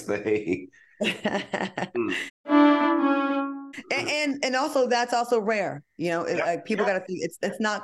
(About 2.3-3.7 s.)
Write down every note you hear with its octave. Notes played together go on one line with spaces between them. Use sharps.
D4 E4
C#4